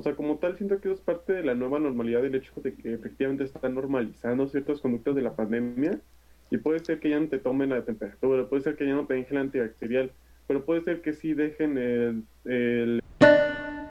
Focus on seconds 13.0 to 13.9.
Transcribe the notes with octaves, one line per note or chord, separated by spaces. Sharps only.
D4 D5 D#5 F#6